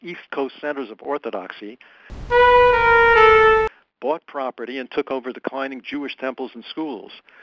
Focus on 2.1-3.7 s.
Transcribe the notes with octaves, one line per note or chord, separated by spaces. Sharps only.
B4
A#4
A4